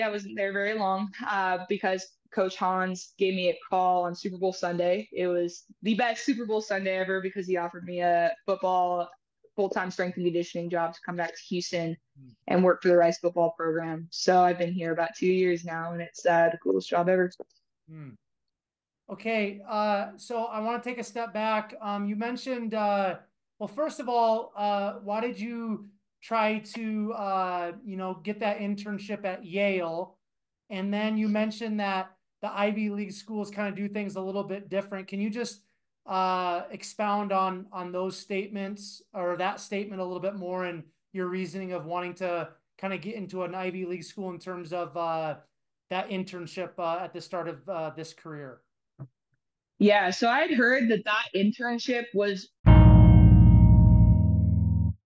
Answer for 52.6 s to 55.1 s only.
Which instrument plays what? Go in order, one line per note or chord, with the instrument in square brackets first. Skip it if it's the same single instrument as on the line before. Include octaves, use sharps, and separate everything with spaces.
[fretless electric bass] A#1 [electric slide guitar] E2 G#2 D#4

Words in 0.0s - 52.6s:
I wasn't there very long uh, because Coach Hans gave me a call on Super Bowl Sunday. It was the best Super Bowl Sunday ever because he offered me a football full time strength and conditioning job to come back to Houston and work for the Rice football program. So I've been here about two years now, and it's uh, the coolest job ever. Mm. Okay, uh, so I want to take a step back. Um, you mentioned, uh, well, first of all, uh, why did you try to, uh, you know, get that internship at Yale? And then you mentioned that the Ivy League schools kind of do things a little bit different. Can you just uh, expound on on those statements or that statement a little bit more and your reasoning of wanting to kind of get into an Ivy League school in terms of uh, that internship uh, at the start of uh, this career? Yeah, so I'd heard that that internship was